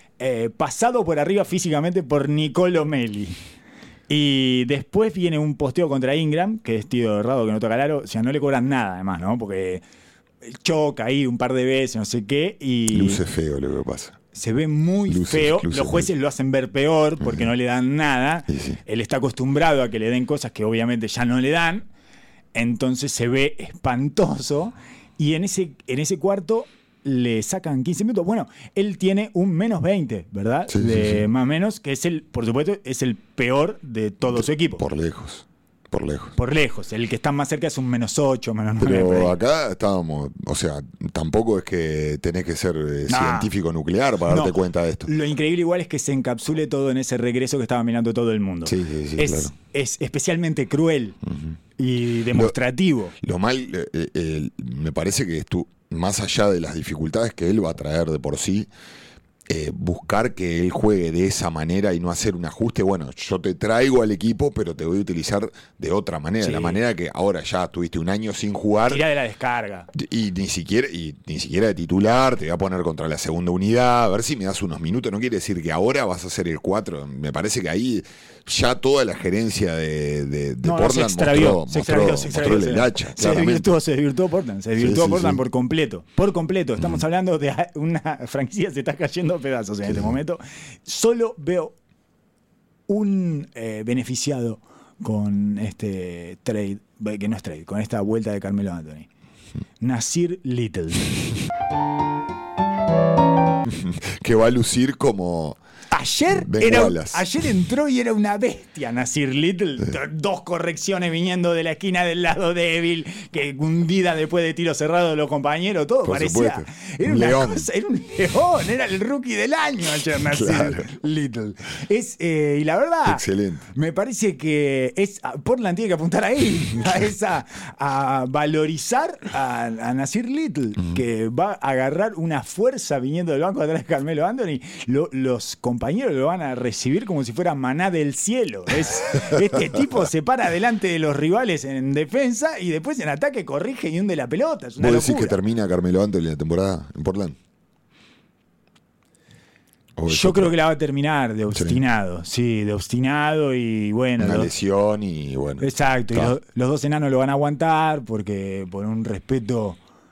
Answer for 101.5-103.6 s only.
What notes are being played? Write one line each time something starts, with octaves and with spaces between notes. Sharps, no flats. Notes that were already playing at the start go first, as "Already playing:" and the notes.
Already playing: F5
G5
D3 A5
A#5
F4 A#5
F4
G3 A5
E5
E3 C#5
D5
C#4 A#5
G5
C#4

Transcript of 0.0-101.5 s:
eh, pasado por arriba físicamente por Nicolo Meli. Y después viene un posteo contra Ingram, que es tío errado que no toca el aro. O sea, no le cobran nada además, ¿no? Porque choca ahí un par de veces, no sé qué. Y Luce feo lo que pasa. se ve muy Luces, feo. luces Los jueces lo hacen ver peor porque no le dan nada. Sí, sí. Él está acostumbrado a que le den cosas que obviamente ya no le dan. Entonces se ve espantoso. Y en ese, en ese cuarto le sacan 15 minutos. Bueno, él tiene un menos 20, ¿verdad? Sí, sí, de sí. más o menos, que es el, por supuesto, es el peor de todo su equipo. Por, Por lejos. Por lejos. lejos. El que está más cerca es un menos 8, menos 9. por ahí. Pero acá estábamos, o sea, tampoco es que tenés que ser eh, Nah. científico nuclear para darte cuenta de esto. Lo increíble igual es que se encapsule todo en ese regreso que estaba mirando todo el mundo. Sí, sí, sí, es, claro. es especialmente cruel y demostrativo. Lo mal, eh, eh, me parece que esto, más allá de las dificultades que él va a traer de por sí, eh, buscar que él juegue de esa manera y no hacer un ajuste. Bueno, yo te traigo al equipo, pero te voy a utilizar de otra manera. Sí. La manera que ahora ya tuviste un año sin jugar. Tira de la descarga. Y ni siquiera, y ni siquiera de titular, te voy a poner contra la segunda unidad, a ver si me das unos minutos. No quiere decir que ahora vas a ser el 4. Me parece que ahí ya toda la gerencia de, de, de No, no, se Portland extravió, mostró, se mostró- extravió, se mostró extravió. el hacha, se desvirtuó, se desvirtuó Portland, se desvirtuó Sí, Portland sí. por completo. Por completo. Estamos hablando de una franquicia que se está cayendo a pedazos en este momento. Solo veo un eh, beneficiado con este trade, que no es trade, con esta vuelta de Carmelo Anthony. Nasir Little.